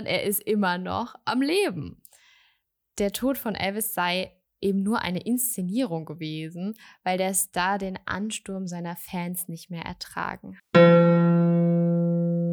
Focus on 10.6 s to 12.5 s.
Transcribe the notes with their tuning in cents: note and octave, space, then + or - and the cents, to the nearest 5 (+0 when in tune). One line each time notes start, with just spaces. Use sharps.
F3 -40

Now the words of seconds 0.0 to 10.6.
er ist immer noch am Leben. Der Tod von Elvis sei eben nur eine Inszenierung gewesen, weil der Star den Ansturm seiner Fans nicht mehr ertragen